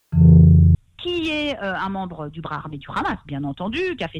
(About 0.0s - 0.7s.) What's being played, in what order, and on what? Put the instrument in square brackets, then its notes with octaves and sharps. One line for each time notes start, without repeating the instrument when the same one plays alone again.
[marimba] F2 C#3 E3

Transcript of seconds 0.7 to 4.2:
qui est euh, un membre du bras armé du Hamas, bien entendu, qui a fait